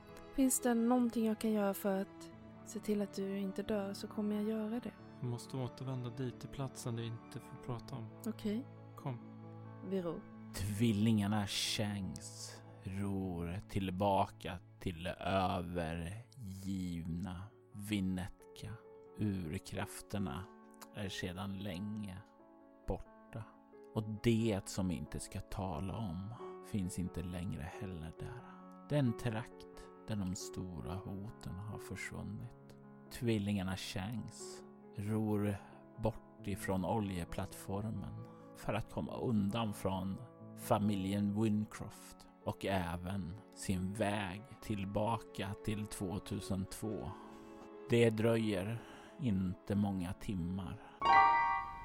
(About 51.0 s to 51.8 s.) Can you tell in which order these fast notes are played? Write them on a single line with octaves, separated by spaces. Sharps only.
C#6 A#5 G5 B6 D6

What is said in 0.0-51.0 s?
finns det någonting jag kan göra för att se till att du inte dör så kommer jag göra det. Vi måste återvända dit till platsen vi inte får prata om. Okej, Kom. vi ror. Tvillingarna Shanks ror tillbaka till övergivna Vinetka. Urkrafterna är sedan länge borta. Och det som vi inte ska tala om finns inte längre heller där. Den trakt där de stora hoten har försvunnit. Tvillingarna Shanks ror bort ifrån oljeplattformen för att komma undan från familjen Wincroft och även sin väg tillbaka till 2002. Det dröjer inte många timmar